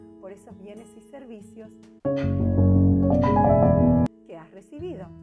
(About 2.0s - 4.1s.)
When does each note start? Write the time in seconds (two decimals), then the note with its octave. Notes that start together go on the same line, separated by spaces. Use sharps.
2.05 C#3 C#5
2.23 F#1
2.40 F#1
2.58 F#2
2.75 C#3
2.92 F#1
3.02 C#5
3.10 B2 D5
3.23 G#3 B5
3.36 G#5
3.44 E1 D5 E5
3.62 E2 D5
3.80 B2